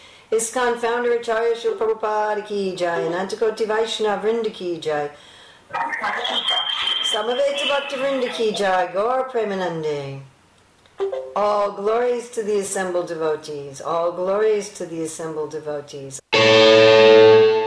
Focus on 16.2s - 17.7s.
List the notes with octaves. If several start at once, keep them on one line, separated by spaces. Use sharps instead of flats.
A4 C#5